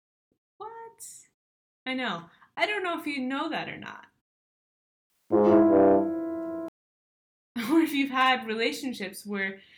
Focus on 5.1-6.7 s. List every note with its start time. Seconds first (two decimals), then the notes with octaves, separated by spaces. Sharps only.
5.32 G#2 F4
5.46 F4
5.51 E4
5.69 G2